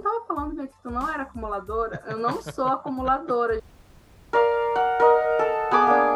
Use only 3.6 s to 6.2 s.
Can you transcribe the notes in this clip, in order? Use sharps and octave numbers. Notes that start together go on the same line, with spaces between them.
A#4 D5 F5
F#5
A#4 D#5
A4 A5
B3 G#4 B5 D6
A#3 D4